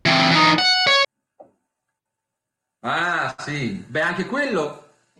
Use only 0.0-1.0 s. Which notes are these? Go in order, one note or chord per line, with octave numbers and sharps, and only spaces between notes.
E3 C4
E3 D#4
F#5
C#5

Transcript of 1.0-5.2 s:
Ah sì, beh anche quello